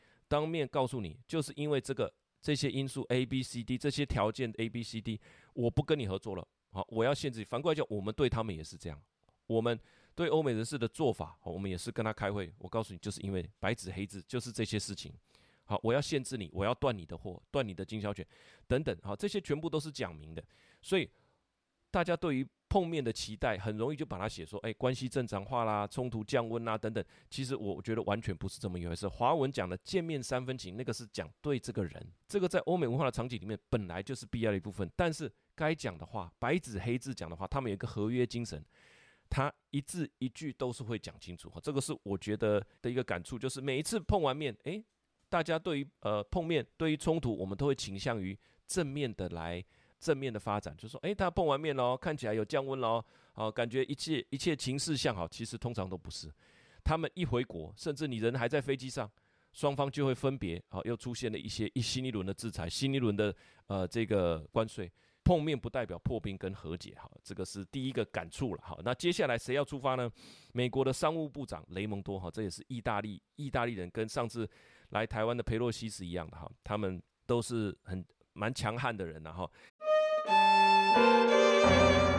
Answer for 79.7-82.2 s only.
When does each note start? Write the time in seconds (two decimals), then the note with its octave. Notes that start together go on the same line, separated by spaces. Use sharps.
79.86 D#5
80.28 G3 A5
80.94 A#3 G4 B4 C5
81.29 G4 G#4 C5 D5
81.64 F1 B1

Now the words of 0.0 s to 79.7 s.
当面告诉你，就是因为这个这些因素 A B C D 这些条件 A B C D，我不跟你合作了。好，我要限制。反过来讲，我们对他们也是这样。我们对欧美人士的做法，我们也是跟他开会。我告诉你，就是因为白纸黑字就是这些事情。好，我要限制你，我要断你的货，断你的经销权等等。好，这些全部都是讲明的。所以大家对于。碰面的期待很容易就把它写说，哎，关系正常化啦，冲突降温啦，等等。其实我觉得完全不是这么一回事。华文讲的见面三分情，那个是讲对这个人，这个在欧美文化的场景里面本来就是必要的一部分。但是该讲的话，白纸黑字讲的话，他们有一个合约精神，他一字一句都是会讲清楚。哈，这个是我觉得的一个感触，就是每一次碰完面，哎，大家对于呃碰面，对于冲突，我们都会倾向于正面的来。正面的发展，就说，诶，他碰完面喽，看起来有降温喽，啊，感觉一切一切情势向好。其实通常都不是，他们一回国，甚至你人还在飞机上，双方就会分别，啊，又出现了一些一新一轮的制裁，新一轮的呃这个关税，碰面不代表破冰跟和解，哈，这个是第一个感触了，哈。那接下来谁要出发呢？美国的商务部长雷蒙多，哈，这也是意大利意大利人，跟上次来台湾的佩洛西是一样的，哈，他们都是很蛮强悍的人，然后，